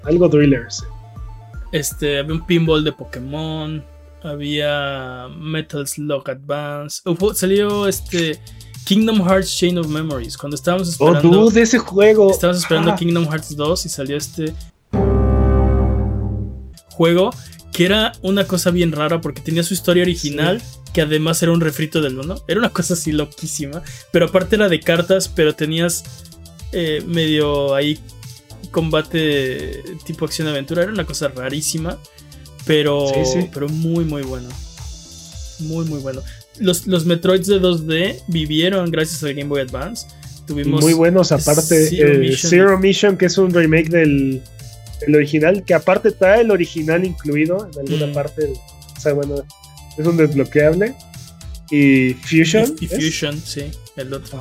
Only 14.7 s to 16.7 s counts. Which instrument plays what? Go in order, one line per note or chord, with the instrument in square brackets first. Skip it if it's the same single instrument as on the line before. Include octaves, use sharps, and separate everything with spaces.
[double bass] C2 [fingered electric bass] G#2 B2 G3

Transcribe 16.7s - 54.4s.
juego que era una cosa bien rara porque tenía su historia original, que además era un refrito del 1. Era una cosa así loquísima, pero aparte era de cartas, pero tenías eh, medio ahí combate tipo acción-aventura. Era una cosa rarísima, pero, Sí, sí. pero muy, muy bueno. Muy, muy bueno. Los, los Metroids de 2D vivieron gracias al Game Boy Advance. Tuvimos muy buenos, aparte. Zero eh, Mission. Zero Mission, que es un remake del, del original, que aparte trae el original incluido en alguna Mm. parte. O sea, bueno, es un desbloqueable. Y Fusion. y, y ¿es? Fusion, sí, el otro.